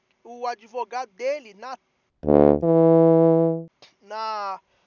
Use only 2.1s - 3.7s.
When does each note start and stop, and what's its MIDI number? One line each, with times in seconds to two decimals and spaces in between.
2.26 2.52 38
2.64 3.62 52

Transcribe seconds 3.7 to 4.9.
na